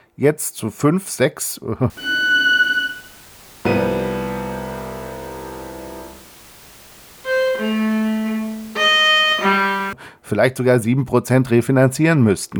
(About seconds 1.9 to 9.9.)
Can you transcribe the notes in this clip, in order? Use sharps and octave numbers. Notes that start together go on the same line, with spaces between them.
F#6
C2 F3 G3 B3 D#7
C5
A3
D#5
G3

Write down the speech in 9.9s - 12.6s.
vielleicht sogar 7 Prozent refinanzieren müssten?